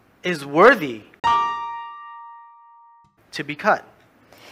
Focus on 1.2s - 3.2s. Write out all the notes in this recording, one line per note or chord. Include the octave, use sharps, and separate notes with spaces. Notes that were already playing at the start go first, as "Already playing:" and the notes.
A#5 D6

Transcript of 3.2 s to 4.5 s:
to be cut.